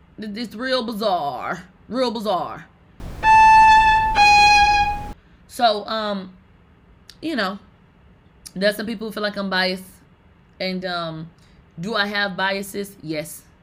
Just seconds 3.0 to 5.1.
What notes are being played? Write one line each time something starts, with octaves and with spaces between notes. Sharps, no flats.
A5
G#5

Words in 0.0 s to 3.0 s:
It's real bizarre. Real bizarre.